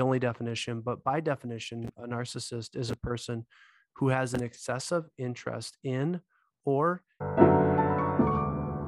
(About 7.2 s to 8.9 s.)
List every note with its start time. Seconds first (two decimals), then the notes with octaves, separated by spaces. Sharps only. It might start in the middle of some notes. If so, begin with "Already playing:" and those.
Already playing: G1 F#2 D3
7.37 G1 F#2 D3 F#3 E5
7.78 A5
7.90 B5
7.98 C#6
8.19 E1 D2 D3 D6
8.27 C#6
8.35 D6